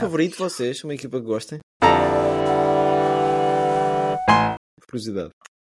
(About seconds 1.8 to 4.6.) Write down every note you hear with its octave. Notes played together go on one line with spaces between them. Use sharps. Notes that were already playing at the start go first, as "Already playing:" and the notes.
F2 D3 E3 G3 A4 D5 A#5
F#5
A1 G#5 C6